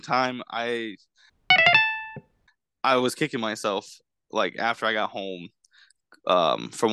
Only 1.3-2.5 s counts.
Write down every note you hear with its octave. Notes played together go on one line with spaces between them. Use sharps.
F#5
E5
F5
A5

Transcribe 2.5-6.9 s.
I was kicking myself like after I got home um from